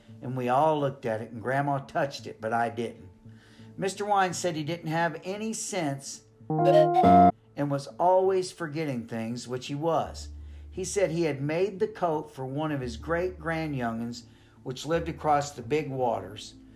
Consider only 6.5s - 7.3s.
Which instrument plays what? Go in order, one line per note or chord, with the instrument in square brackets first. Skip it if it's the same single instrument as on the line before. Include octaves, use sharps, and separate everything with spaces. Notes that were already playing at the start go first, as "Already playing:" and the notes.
Already playing: [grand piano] D#3
F4
[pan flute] C#5
D#5
F#5
[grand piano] F#2 [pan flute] F5